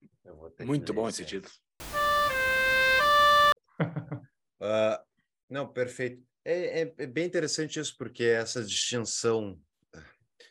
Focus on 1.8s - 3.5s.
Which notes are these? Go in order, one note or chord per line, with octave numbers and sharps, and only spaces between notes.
D5
C5
D5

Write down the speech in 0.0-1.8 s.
Muito bom esse título.